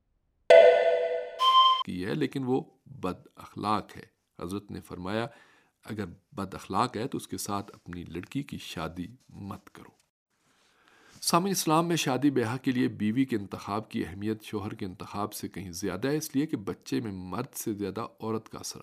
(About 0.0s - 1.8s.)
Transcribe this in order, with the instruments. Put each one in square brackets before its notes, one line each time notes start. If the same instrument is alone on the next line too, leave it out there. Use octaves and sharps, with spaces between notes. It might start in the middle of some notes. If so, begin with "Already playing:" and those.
[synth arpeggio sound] B4 D5 E5
[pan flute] C6